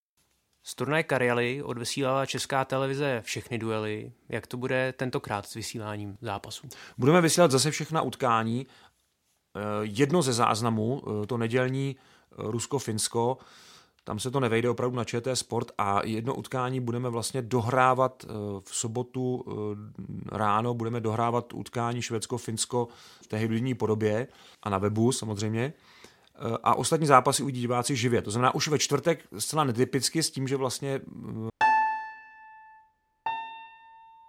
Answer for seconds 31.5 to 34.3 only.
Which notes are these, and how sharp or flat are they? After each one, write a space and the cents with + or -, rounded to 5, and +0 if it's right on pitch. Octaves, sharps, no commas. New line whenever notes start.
A5 -10
A5 +40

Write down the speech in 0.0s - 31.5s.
Z turnaje Karialy odvysílala česká televize všechny duely. Jak to bude tentokrát s vysíláním zápasů? Budeme vysílat zase všechna utkání. Eh, jedno ze záznamů, eh, to nedělní eh, Rusko-Finsko, tam se to nevejde opravdu na ČT Sport a jedno utkání budeme vlastně dohrávat v sobotu ráno, budeme dohrávat utkání Švédsko-Finsko v té hybridní podobě a na webu samozřejmě a ostatní zápasy uvidí diváci živě. To znamená už ve čtvrtek zcela netypicky s tím, že vlastně eh,